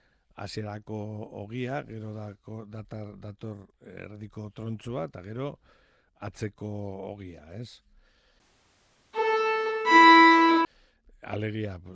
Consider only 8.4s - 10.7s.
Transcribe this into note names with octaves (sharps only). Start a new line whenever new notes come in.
A4
E4 B5